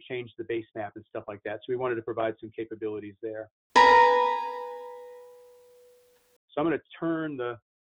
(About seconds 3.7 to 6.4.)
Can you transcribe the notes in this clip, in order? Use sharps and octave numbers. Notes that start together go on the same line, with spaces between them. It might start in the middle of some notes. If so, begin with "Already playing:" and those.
B4 G#5 A#5